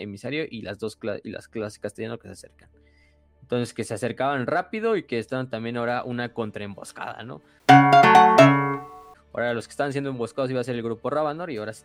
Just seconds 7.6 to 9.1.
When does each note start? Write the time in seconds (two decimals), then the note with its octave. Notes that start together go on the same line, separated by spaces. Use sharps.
7.69 C#3 F#5
7.93 F5
8.03 F#3 A3
8.15 F#5
8.38 C#3 E5